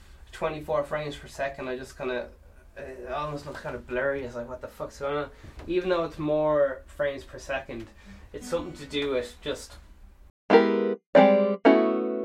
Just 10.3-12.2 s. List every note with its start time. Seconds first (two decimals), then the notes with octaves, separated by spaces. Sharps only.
10.50 G#3 B3 E4 G4 A#4
11.15 G3 G#3 C4 D5
11.65 A3 B3 C#4 E4 F#4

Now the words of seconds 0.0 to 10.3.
twenty four frames per second, I just kind of it almost looks kind of blurry. It's like what the fuck's going on? Even though it's more frames per second, it's something to do with just